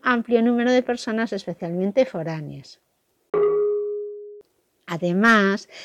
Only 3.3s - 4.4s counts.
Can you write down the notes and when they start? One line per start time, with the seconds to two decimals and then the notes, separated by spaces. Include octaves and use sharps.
3.34 G#4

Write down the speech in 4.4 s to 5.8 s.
Además,